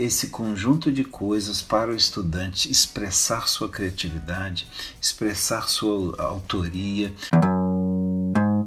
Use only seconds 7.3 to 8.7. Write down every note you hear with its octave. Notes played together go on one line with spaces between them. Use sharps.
E2
F#2
G#2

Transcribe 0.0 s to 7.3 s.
esse conjunto de coisas para o estudante expressar sua criatividade, expressar sua autoria,